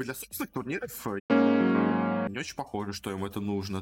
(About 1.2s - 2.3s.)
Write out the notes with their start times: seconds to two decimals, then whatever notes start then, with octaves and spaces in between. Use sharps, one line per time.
1.30 G#2 A#3 C#4
1.45 G#2
1.60 F#3
1.75 G#2
1.91 G#2